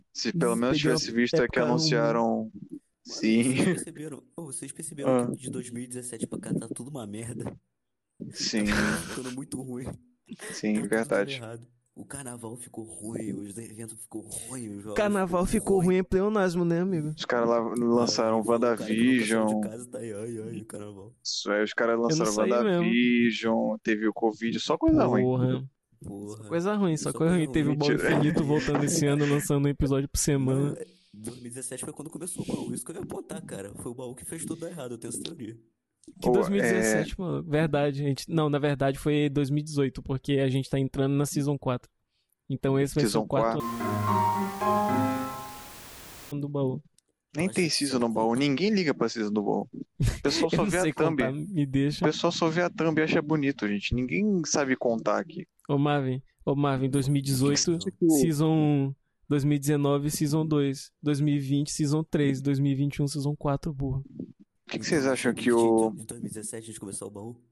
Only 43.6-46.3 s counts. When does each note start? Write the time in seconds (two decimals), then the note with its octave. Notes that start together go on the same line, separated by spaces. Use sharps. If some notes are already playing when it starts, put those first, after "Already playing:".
Already playing: A#2 C6
43.80 G#2
44.03 C6
44.07 G3 A#5 C#6
44.35 G3
44.61 G#3 G#5 C6
44.88 C3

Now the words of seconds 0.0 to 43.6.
Se pelo menos tivesse visto é que anunciaram. Sim. Vocês perceberam, oh, vocês perceberam ah. que de 2017 pra cá tá tudo uma merda? Sim. Tá ficando muito ruim. Sim, tá verdade. O carnaval ficou ruim, os eventos ficou ruim. Os carnaval ficou ruim, ruim em pleonasmo, né, amigo? Os caras lá lançaram ah, WandaVision. Tá aí, ai, ai, carnaval. Isso aí, os caras lançaram WandaVision, teve o Covid, só coisa Porra. ruim. Porra. Coisa ruim, só, só coisa ruim. Teve o Baú Infinito voltando esse ano, lançando um episódio por semana. 2017 foi quando começou o baú. Isso que eu ia apontar, cara. Foi o baú que fez tudo errado, eu tenho essa teoria. Que 2017, é... mano. Verdade, gente. Não, na verdade foi 2018, porque a gente tá entrando na Season 4. Então esse vai season ser o quarto 4.